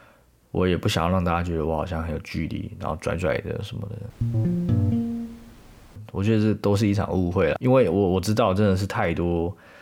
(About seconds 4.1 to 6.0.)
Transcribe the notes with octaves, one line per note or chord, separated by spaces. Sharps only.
A#2
A2
F3
G2 A#2
A#3